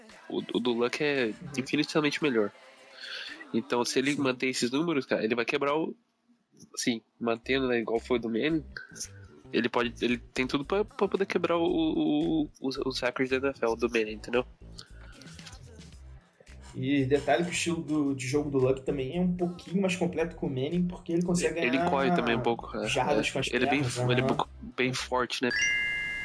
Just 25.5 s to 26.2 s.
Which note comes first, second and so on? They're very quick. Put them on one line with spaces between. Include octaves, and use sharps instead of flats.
G#6 A6 B6 F7 C7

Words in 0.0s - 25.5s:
o, o do Luck é infinitamente melhor. Então, se ele manter esses números, cara, ele vai quebrar o. Assim, mantendo né, igual foi o do Manning, ele pode. Ele tem tudo pra, pra poder quebrar o, o, os, os records da NFL do Manning, entendeu? E detalhe que o estilo do- de jogo do Luck também é um pouquinho mais completo que o Manning, porque ele consegue Ele ganhar corre também um pouco. é, jardas é. com as ele é bem, ele é um pouco- bem forte, né?